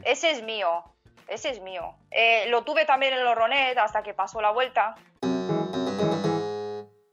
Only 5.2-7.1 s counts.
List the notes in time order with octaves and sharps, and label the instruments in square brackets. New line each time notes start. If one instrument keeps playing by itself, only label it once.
[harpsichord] F#2 [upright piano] C3
[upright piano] E3 G#3
[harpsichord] F#2 [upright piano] C3
[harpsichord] G2
[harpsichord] F#2 [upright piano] E3 G#3
[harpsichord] G2
[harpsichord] G#2 [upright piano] E3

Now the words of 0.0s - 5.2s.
Ese es mío, ese es mío. Eh, lo tuve también en los Ronet hasta que pasó la vuelta